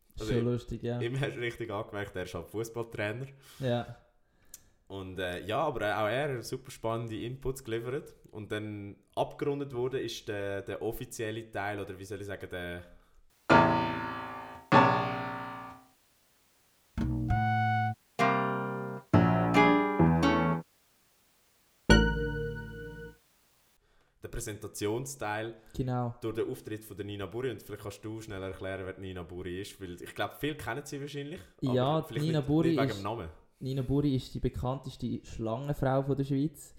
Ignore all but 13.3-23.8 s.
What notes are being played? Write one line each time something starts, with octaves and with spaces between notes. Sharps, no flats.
A1 E2 C3 E4 F6
A#1 C3 C#5 A5
B1 A#3
A2 F#5
C3 G3 A#3
A#1 F#3
G3 D4 G#4
E2
A3 C#4
A1 D3 A#4 F#6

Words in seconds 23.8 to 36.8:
der Präsentationsteil genau. durch den Auftritt von der Nina Buri. Und vielleicht kannst du schnell erklären, wer Nina Buri ist. Weil ich glaube, viele kennen sie wahrscheinlich. Ja, vielleicht Nina nicht, Buri nicht wegen ist- dem Namen. Nina Buri ist die bekannteste Schlangenfrau von der Schweiz.